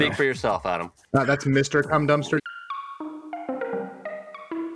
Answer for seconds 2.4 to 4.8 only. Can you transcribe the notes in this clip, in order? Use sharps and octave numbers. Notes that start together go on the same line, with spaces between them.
F6
C#6
D#4
F5
C4
A#4
G3
D#5
C#6
E4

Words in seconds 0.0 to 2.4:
Speak for yourself, Adam. Uh, that's Mister Cum Dumpster.